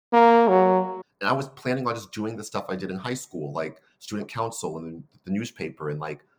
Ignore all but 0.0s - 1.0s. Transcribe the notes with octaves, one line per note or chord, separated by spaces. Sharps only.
A#3
F#3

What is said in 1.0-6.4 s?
And I was planning on just doing the stuff I did in high school, like student council and the newspaper and like